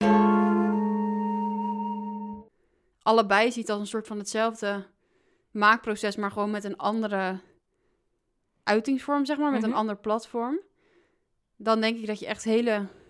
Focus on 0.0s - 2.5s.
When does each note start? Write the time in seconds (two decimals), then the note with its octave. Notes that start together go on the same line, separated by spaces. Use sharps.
0.01 G2 G#3 A3 F4 C#5
0.71 A#5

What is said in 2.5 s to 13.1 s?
allebei ziet als een soort van hetzelfde maakproces, maar gewoon met een andere uitingsvorm, zeg maar, met Mhm. een ander platform, dan denk ik dat je echt hele